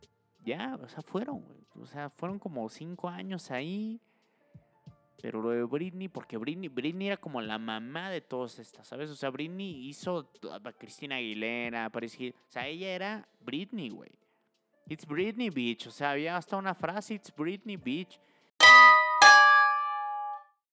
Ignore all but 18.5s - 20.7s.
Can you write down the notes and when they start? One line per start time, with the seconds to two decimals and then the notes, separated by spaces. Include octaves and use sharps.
18.60 D#5 B5
19.22 D5 G#5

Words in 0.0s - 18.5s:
Ya, o sea, fueron. O sea, fueron como cinco años ahí. Pero lo de Britney, porque Britney, Britney era como la mamá de todas estas, ¿sabes? O sea, Britney hizo a Cristina Aguilera, a Paris Hilton. O sea, ella era Britney, güey. It's Britney Beach. O sea, había hasta una frase, It's Britney Beach.